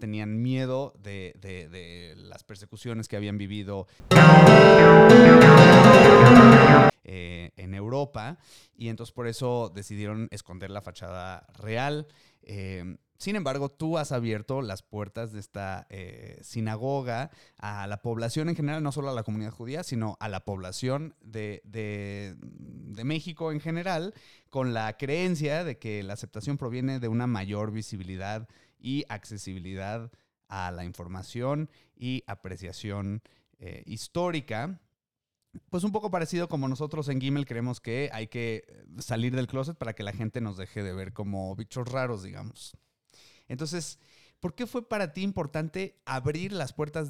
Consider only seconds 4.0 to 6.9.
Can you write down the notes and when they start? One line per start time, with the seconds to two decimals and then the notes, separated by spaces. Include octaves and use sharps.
4.11 F#3
4.15 D#3 F3 G3
4.47 G3 A3
4.79 E3
5.09 A3 B3
5.25 E3
5.41 D#3 F#3 G#3
5.57 F3 G3
5.72 F#3 G#3
5.84 G#3 A#3
5.93 G3 A3
6.04 C#3 G#3 A#3
6.20 B2
6.26 B3
6.35 C3 G#3 A#3
6.52 C#3 G3 A3
6.68 D3